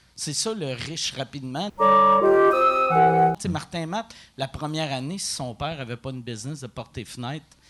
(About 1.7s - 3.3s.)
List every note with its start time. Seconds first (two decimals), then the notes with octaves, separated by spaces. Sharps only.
1.80 D3 G3 C#5 A#5 D6
2.22 D#4 F4 G4
2.52 C4 D#6 E6
2.91 C2 E3 F#5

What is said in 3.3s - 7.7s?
Tu sais, Martin Matt, la première année, si son père avait pas une business de porter fenêtre,